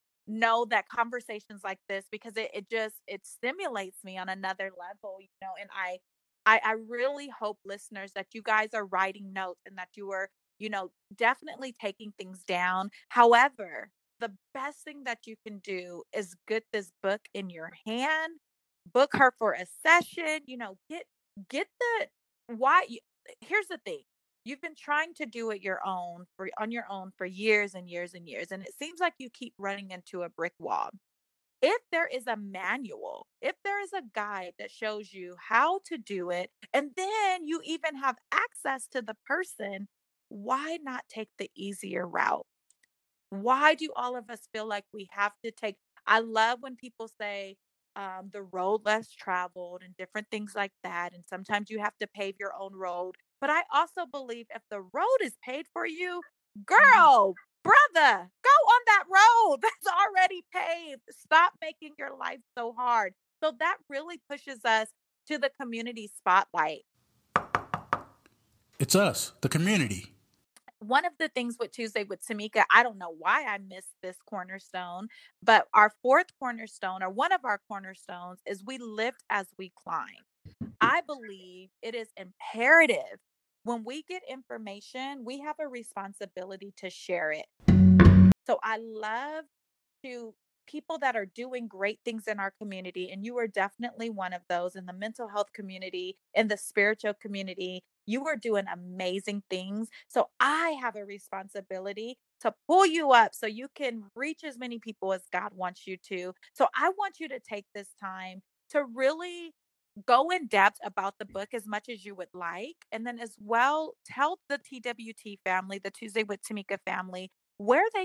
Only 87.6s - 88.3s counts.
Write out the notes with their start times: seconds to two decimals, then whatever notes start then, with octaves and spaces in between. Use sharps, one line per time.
87.68 F#2
87.99 E2
88.05 F#2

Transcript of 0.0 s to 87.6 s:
know that conversations like this because it, it just it stimulates me on another level, you know, and I I I really hope listeners that you guys are writing notes and that you are, you know, definitely taking things down. However, the best thing that you can do is get this book in your hand, book her for a session, you know, get get the why here's the thing You've been trying to do it your own for on your own for years and years and years, and it seems like you keep running into a brick wall. If there is a manual, if there is a guide that shows you how to do it, and then you even have access to the person, why not take the easier route? Why do all of us feel like we have to take I love when people say, um, the road less traveled and different things like that, and sometimes you have to pave your own road, but I also believe if the road is paid for you, Mhm. girl, brother, go on that road that's already paved. Stop making your life so hard. So that really pushes us to the community spotlight. It's us, the community. one of the things with Tuesday with Tamika, I don't know why I missed this cornerstone, but our fourth cornerstone, or one of our cornerstones, is we lift as we climb. I believe it is imperative when we get information, we have a responsibility to share it.